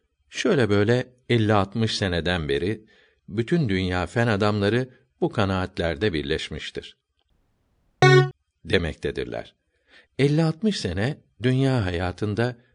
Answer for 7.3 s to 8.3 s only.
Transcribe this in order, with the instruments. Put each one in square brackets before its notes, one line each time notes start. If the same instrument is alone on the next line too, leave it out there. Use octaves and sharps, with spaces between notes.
[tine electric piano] C#3 [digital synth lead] F#4